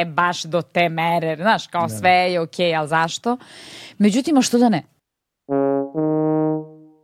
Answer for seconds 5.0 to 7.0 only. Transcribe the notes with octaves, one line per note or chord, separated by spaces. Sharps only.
C#3
D#3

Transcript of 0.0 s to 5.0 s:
baš do te mere, znaš, kao sve je okej, ali zašto? Međutim, a što da ne?